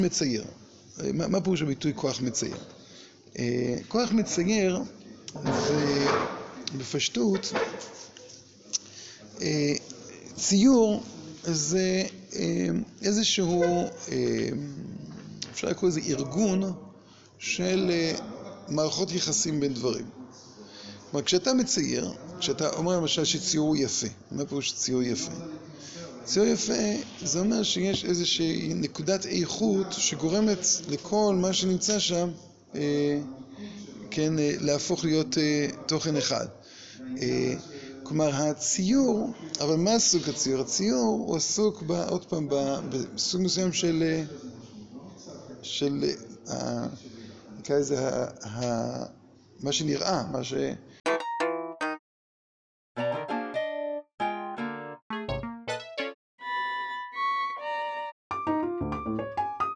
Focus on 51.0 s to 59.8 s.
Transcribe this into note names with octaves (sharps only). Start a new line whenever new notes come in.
E3 F#3 G#3 A3
A#5
E3 F4
D#3 D#4
B2 B3 D5 G#5 A#5
D3 D#3 F4 A#4
A#3 D4 F#4 G#4 C5 F5
D4 D#5
G#3 F4 G5
D3 A#3 F#4
A3 G#4
A1 G#2 C3 C#5
A#3
A#2 A4 B4 D#5 A5 F#6
E5
C#4 F4 A4 C#5 D5
B5 A6
C#6 B6
D5 A#5
D6
D#4
F4
D2
D6
A2
C#5
G#5
D#6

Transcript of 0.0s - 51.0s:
מצייר? מה פירוש הביטוי כוח מצייר? כוח מצייר זה... בפשטות, ציור זה איזשהו, אפשר לקרוא לזה ארגון של מערכות יחסים בין דברים. כלומר, כשאתה מצייר, כשאתה אומר למשל שציור יפה, מה פירוש ציור יפה? ציור יפה זה אומר שיש איזושהי נקודת איכות שגורמת לכל מה שנמצא שם, כן, להפוך להיות תוכן אחד. כלומר, הציור, אבל מה סוג הציור? הציור הוא עסוק, עוד פעם, בסוג מסוים של, של, נקרא לזה, מה שנראה, מה ש...